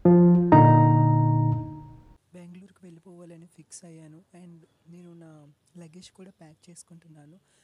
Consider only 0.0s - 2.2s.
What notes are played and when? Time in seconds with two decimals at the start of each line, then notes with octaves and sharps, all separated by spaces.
0.05 F3 F4
0.52 A#2 D3 D#4 A#5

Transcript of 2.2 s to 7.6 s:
బెంగళూరుకి వెళ్ళిపోవాలని ఫిక్స్ అయ్యాను. అండ్ నేను నా లగేజ్ కూడా ప్యాక్ చేసుకుంటున్నాను.